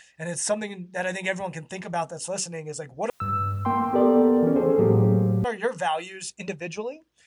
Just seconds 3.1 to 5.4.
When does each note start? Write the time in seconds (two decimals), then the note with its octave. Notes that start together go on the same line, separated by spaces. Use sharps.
3.20 G2 E6
3.65 A#3 G5 C6
3.93 B3 G4 A4 A#4 D5
4.43 E3 C#4
4.56 G#4 A4 C5
4.78 A2 F#3 A#3 G4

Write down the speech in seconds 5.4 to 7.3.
are your values individually?